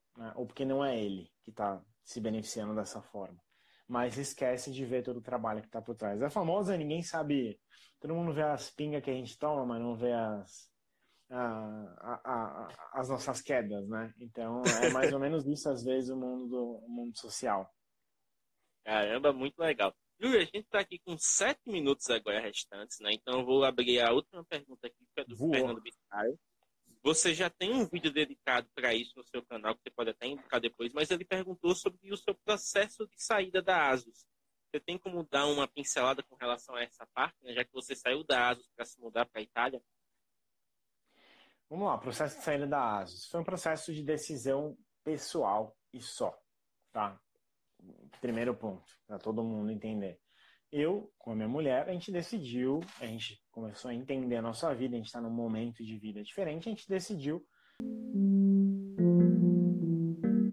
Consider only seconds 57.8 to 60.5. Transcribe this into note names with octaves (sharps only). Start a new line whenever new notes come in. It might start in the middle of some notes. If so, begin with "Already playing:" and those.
Already playing: A3 C4
G3
F3 A3
G3 A#3
F3
E3
G3 A#3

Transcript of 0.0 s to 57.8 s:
né? ou porque não é ele que está se beneficiando dessa forma. Mas esquece de ver todo o trabalho que está por trás. É famosa, ninguém sabe. Todo mundo vê as pingas que a gente toma, mas não vê as, a, a, a, as nossas quedas, né? Então é mais ou menos isso às vezes o mundo do o mundo social. Caramba, muito legal. Júlio, a gente está aqui com sete minutos agora restantes, né? Então eu vou abrir a última pergunta aqui, que é do. Fernando Biscaio. Você já tem um vídeo dedicado para isso no seu canal, que você pode até indicar depois, mas ele perguntou sobre o seu processo de saída da ASUS. Você tem como dar uma pincelada com relação a essa parte, né? já que você saiu da ASUS para se mudar para a Itália? Vamos lá, processo de saída da ASUS. Foi um processo de decisão pessoal e só, tá? Primeiro ponto, para todo mundo entender. Eu, com a minha mulher, a gente decidiu, a gente começou a entender a nossa vida, a gente está num momento de vida diferente, a gente decidiu,